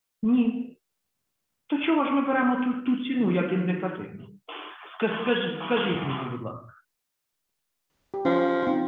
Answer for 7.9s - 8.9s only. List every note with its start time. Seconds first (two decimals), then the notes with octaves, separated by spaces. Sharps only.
8.14 G4
8.25 F3 C#4 F4
8.63 F4
8.67 C4 D#4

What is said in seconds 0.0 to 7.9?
Ні. То чого ж ми беремо ту, ту ціну як індикативну? Ска- Скажіть, скажіть мені, будь ласка.